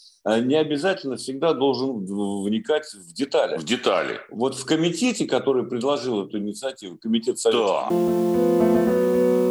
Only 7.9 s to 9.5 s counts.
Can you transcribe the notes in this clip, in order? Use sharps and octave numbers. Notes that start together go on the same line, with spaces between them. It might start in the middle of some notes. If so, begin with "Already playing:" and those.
Already playing: F3 A3
A3
B3
A3
A3
F#3 B3
B3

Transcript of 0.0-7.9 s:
э, не обязательно всегда должен вникать в детали. В детали. Вот в комитете, который предложил эту инициативу, Комитет Совета да.